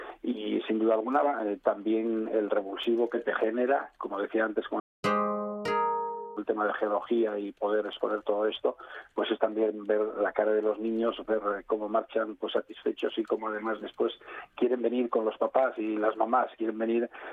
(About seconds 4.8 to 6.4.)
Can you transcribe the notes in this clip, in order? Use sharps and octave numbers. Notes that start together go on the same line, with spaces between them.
G#3 G4 C5
G#4 A#4